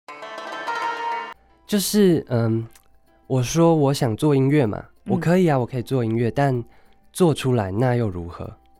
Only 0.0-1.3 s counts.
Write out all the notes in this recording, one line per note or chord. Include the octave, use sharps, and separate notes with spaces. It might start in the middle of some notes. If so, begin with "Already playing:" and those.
D3
A3
A3
G4
D3 A4
D3 A#4
A4
D3 A#4
D3
A3